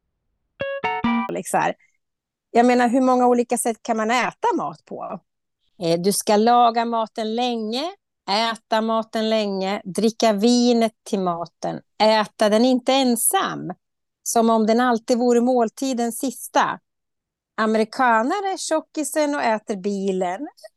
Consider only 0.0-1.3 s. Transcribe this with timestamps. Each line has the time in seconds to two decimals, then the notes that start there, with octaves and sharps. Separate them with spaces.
0.61 C#5
0.84 A4 F#5 A#5
1.04 A#3 G5 B5 D6